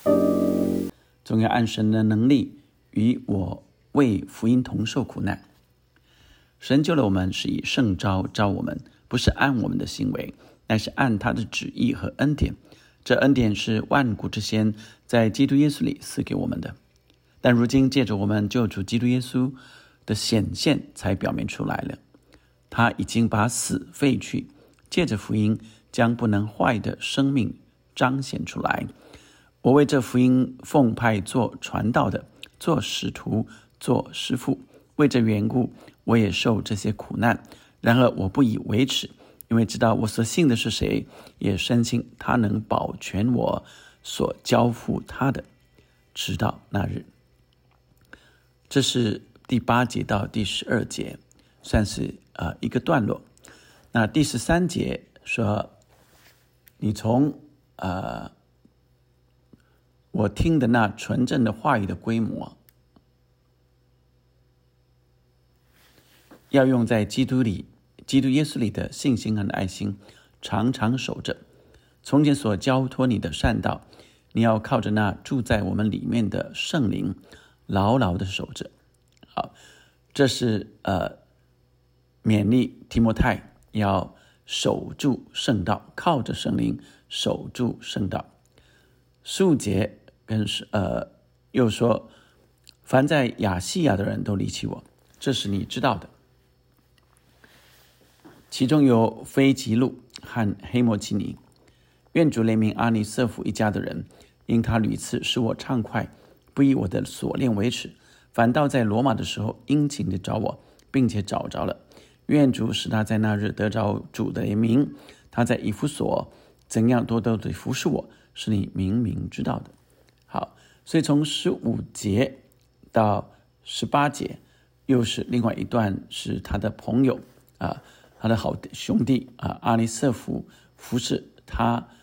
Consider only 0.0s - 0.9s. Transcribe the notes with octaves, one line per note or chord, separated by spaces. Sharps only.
F#1 D4 G4 D5 D#5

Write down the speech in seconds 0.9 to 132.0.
总要按神的能力与我为福音同受苦难。神救了我们，是以圣招招我们，不是按我们的行为，乃是按他的旨意和恩典。这恩典是万古之先在基督耶稣里赐给我们的，但如今借着我们救主基督耶稣的显现，才表明出来了。他已经把死废去，借着福音将不能坏的生命彰显出来。我为这福音奉派做传道的，做使徒，做师傅。为这缘故，我也受这些苦难。然而我不以为耻，因为知道我所信的是谁，也深信他能保全我所交付他的，直到那日。这是第八节到第十二节，算是呃一个段落。那第十三节说，你从呃我听的那纯正的话语的规模。要用在基督里、基督耶稣里的信心和爱心，常常守着从前所交托你的善道。你要靠着那住在我们里面的圣灵，牢牢的守着。好，这是呃勉励提摩太要守住圣道，靠着圣灵守住圣道。数节跟呃又说，凡在亚细亚的人都离弃我，这是你知道的。其中有菲吉路和黑摩奇尼，愿主怜悯阿尼瑟夫一家的人，因他屡次使我畅快，不以我的锁链为耻，反倒在罗马的时候殷勤的找我，并且找着了。愿主使他在那日得着主的怜悯。他在以弗所怎样多多的服侍我，是你明明知道的。好，所以从十五节到十八节，又是另外一段，是他的朋友啊。他的好兄弟啊，阿里瑟夫服侍他